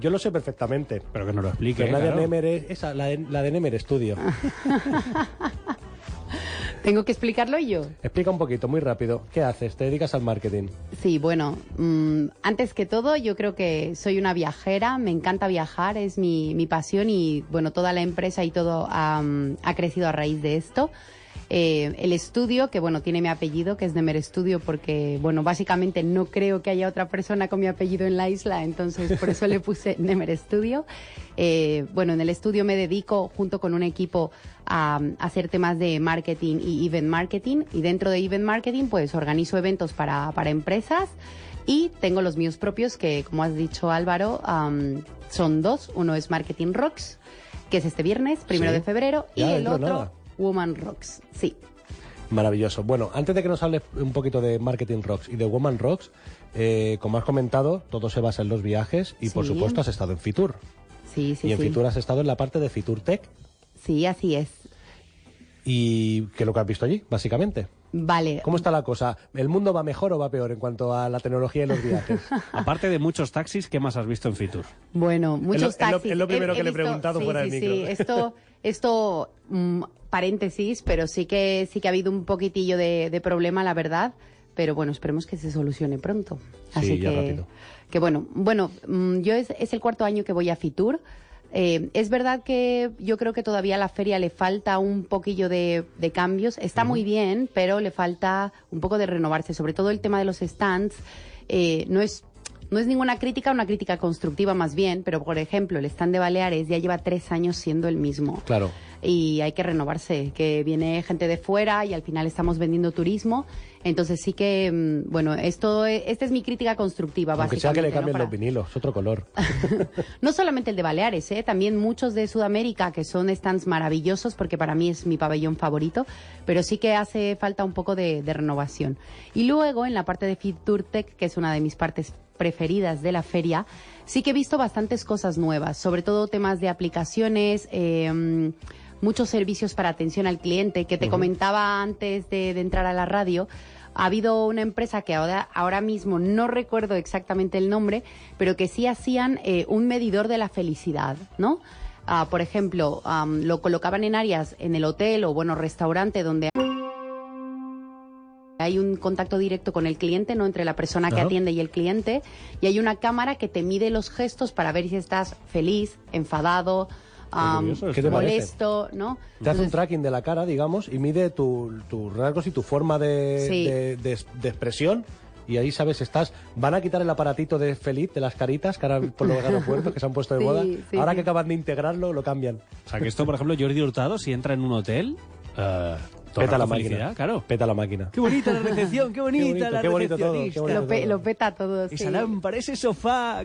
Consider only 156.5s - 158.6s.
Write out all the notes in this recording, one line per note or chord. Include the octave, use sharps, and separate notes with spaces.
C4 C5 C#6 F7